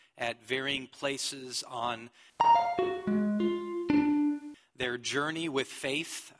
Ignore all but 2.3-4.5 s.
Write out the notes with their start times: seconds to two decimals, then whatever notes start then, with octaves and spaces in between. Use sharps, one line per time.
2.41 A#5
2.55 F5
2.79 F#4
3.07 G#3
3.40 F4
3.90 D4